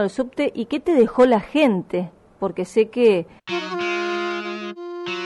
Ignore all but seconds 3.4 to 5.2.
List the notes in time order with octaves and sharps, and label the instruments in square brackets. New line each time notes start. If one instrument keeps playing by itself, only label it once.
[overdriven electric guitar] F#3 [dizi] F4
[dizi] D#4
F#4
F4
[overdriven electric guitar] G#3
[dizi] F4
F4
F4
[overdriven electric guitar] F#3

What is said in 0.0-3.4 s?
en el subte y qué te dejó la gente? Porque sé que